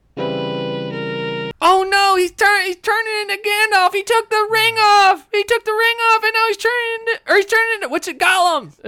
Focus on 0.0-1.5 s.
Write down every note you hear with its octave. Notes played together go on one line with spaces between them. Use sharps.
C#3 E3 G3 C4 E4 B4
A#4